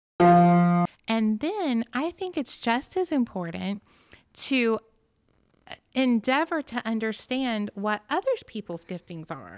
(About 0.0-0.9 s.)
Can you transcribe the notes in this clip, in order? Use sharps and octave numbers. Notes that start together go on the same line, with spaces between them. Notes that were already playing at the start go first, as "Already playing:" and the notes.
F3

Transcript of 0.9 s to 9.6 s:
and then I think it's just as important to endeavor to understand what other people's giftings are.